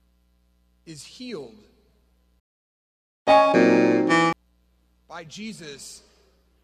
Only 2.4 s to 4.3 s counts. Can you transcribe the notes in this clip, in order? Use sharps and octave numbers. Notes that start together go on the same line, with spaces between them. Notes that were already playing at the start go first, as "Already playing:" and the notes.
C#4 D#5 G#5 C#6
A#2 F#3 C4 D#4
E3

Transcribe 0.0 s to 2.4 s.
is healed